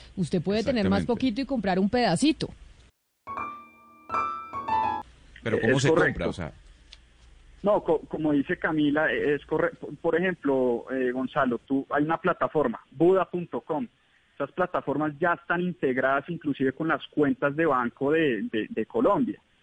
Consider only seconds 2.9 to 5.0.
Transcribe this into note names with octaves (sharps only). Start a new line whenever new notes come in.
C#6
D6
E6
D6
C#6
A5
B5
G#5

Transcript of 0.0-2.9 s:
Usted puede tener más poquito y comprar un pedacito.